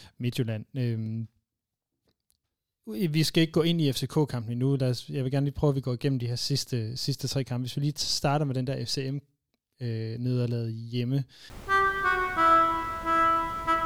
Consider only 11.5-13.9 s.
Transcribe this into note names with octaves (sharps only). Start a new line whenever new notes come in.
G4
F#4
E4
E4
E4